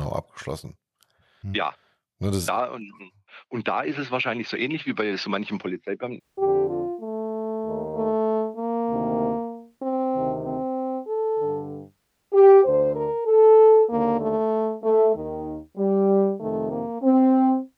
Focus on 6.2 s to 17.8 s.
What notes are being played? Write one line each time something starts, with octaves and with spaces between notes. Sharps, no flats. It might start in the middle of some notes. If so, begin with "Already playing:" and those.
F2 D3 G4
F4
A3
D#2 D#3
A3
A#3
D2 C3 D#3
C4
D2 C3 D#3
C4
A4
G2 D3
G4
D2 D3 C5
A#4
A4
D#2 D3 A#3
A3
A3
D#2 D#3
G3
F2 C3 D#3 A3
A#3
C4